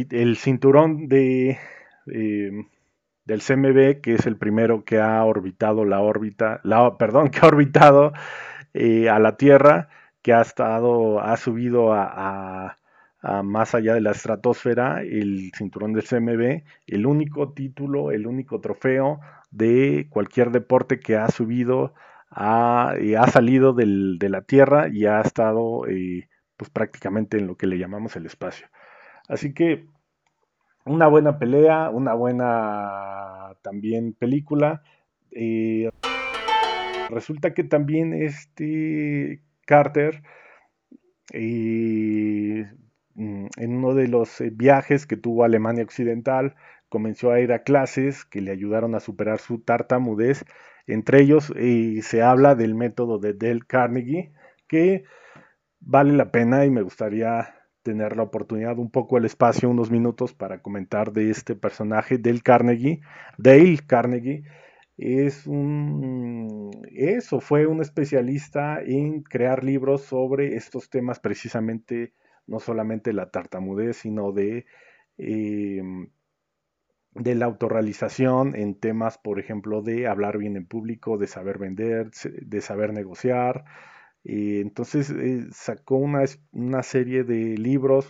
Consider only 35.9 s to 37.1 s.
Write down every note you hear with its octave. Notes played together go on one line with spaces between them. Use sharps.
C4 B4 D5
A3
A4 C5
F#4
A3